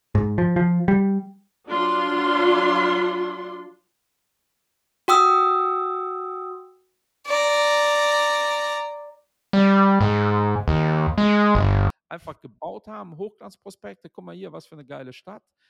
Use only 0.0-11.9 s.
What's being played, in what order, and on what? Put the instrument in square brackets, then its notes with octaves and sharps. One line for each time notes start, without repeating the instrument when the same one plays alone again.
[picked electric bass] G#2
F3
F3
G3
[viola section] F#3 D4 F4 C6
[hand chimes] F#4 G5 D#6 E6
[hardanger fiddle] D5 A#5
[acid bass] G3
G#2
D#2
G#3
G1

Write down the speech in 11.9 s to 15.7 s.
einfach gebaut haben, Hochglanzprospekte, guck mal hier, was für eine geile Stadt.